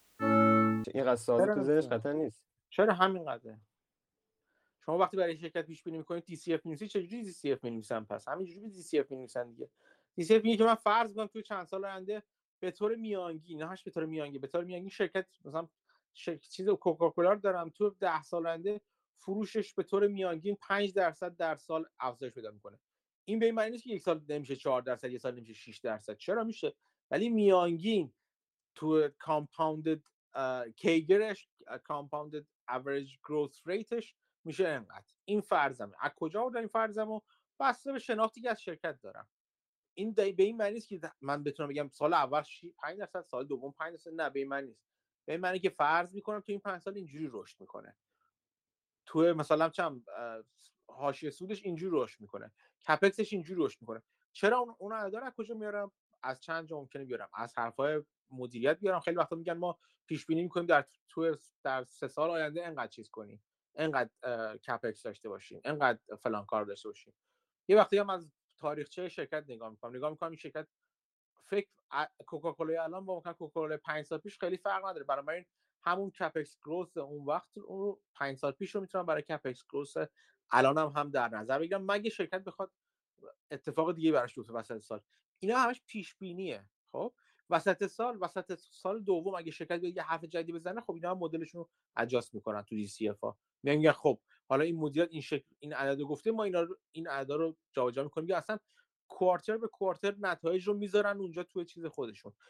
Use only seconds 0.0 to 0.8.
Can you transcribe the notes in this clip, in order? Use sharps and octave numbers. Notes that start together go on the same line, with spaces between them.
A2 C#4 A4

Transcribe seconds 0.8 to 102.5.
اینقدر ساده تو ذهنش قطعا نیست. چرا همین قدره شما وقتی برای شرکت پیش بینی می‌کنید DCF می‌نویسی چجوری DCF می‌نویسن پس؟ همینجوری به DCF می‌نویسن دیگه. DCF میگه که من فرض می‌کنم توی چند سال آینده به طور میانگین نه به طور میانگین به طور میانگین شرکت مثلا شرکت چیز کوکاکولا دارم. تو 10 سال آینده فروشش به طور میانگین 5 درصد در سال افزایش پیدا می‌کنه. این به این معنی نیست که یک سال نمیشه 4 درصد یک سال نمیشه 6 درصد. چرا میشه؟ ولی میانگین تو compounded CAGR ش compounded average growth rate ش میشه انقدر. این فرضمه. از کجا آوردم این فرضمو؟ بسته به شناختی که از شرکت دارم. این به این معنی نیست که من بتونم بگم سال اول 5 درصد سال دوم 5 درصد. نه به این معنی نیست. به این معنی که فرض می‌کنم تو این 5 سال اینجوری رشد می‌کنه. تو مثلا چم حاشیه سودش اینجوری رشد می‌کنه. CapEx ش اینجوری رشد می‌کنه. چرا اون اون از کجا میارم؟ از چند جا ممکنه بیارم؟ از حرفای مدیریت بیارم. خیلی وقتا میگن ما پیش بینی می‌کنیم در تو در سه سال آینده انقدر چیز کنیم. انقدر کپکس داشته باشیم. انقدر فلان کار داشته باشیم. یه وقتی هم از تاریخچه شرکت نگاه می‌کنم. نگاه می‌کنم این شرکت فکر کوکاکولا الان با کوکاکولا 5 سال پیش خیلی فرق نداره. برای این همون کپکس گروث اون وقت اون 5 سال پیش رو می‌تونم برای کپکس گروث الان هم, هم در نظر بگیرم. مگه شرکت بخواد اتفاق دیگه براش بیفته وسط سال. اینا همش پیش بینیه خب؟ وسط سال وسط سال دوم اگه شرکت یه حرف جدید بزنه خب اینا هم مدلشون رو می‌کنن تو دی سی اف میگن خب حالا این مدیریت این شکل این عدد گفته ما اینا رو این عددا رو جابجا می‌کنیم. یا اصلا کوارتر به کوارتر نتایج رو می‌ذارن اونجا توی چیز خودشون.